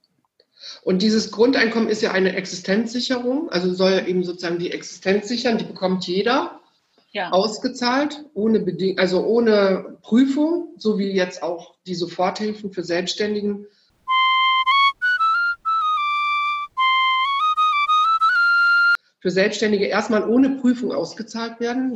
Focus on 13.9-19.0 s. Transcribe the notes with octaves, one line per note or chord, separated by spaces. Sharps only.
C6
C6
C#6
F#6
E6
F6
E6
D#6
D6
C6
C#6
D#6
D#6
D6
D#6
E6
E6
F#6
F6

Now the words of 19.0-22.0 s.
für Selbstständige erstmal ohne Prüfung ausgezahlt werden.